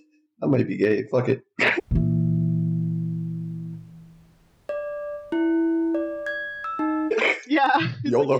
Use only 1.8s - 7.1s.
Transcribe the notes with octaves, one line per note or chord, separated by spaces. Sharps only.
A#2 E3
D5
E4
D5
G#6
E6
D#4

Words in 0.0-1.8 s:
I might be gay. Fuck it.